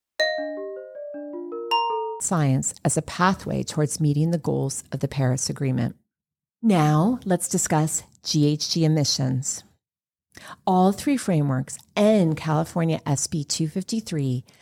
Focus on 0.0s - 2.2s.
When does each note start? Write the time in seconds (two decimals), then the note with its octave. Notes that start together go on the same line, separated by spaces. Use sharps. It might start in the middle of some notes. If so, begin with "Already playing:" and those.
0.19 D#5 F5
0.38 D4
0.57 G4
0.76 C5
0.95 D5
1.14 D4
1.33 F4
1.52 A#4
1.71 A#5 C6
1.90 A4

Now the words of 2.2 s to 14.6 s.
science as a pathway towards meeting the goals of the Paris Agreement. Now, let's discuss GHG emissions. All three frameworks and California SB 253